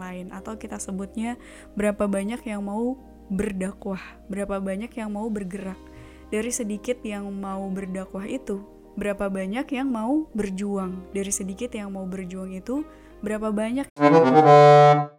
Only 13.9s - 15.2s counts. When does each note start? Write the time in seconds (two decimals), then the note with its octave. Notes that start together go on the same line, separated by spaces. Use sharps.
13.99 D3
14.10 E3
14.21 C3
14.32 D#3
14.43 D3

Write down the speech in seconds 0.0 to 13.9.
lain? Atau kita sebutnya, berapa banyak yang mau berdakwah? Berapa banyak yang mau bergerak? Dari sedikit yang mau berdakwah itu, berapa banyak yang mau berjuang? Dari sedikit yang mau berjuang itu, berapa banyak